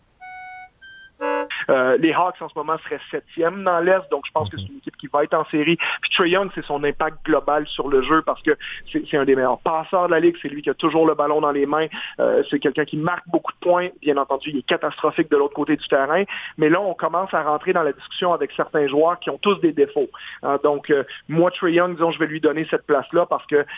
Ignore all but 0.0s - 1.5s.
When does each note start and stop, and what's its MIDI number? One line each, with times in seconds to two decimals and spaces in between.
0.21 0.64 78
0.82 1.06 91
1.21 1.41 62
1.21 1.41 71
1.21 1.41 73
1.21 1.41 88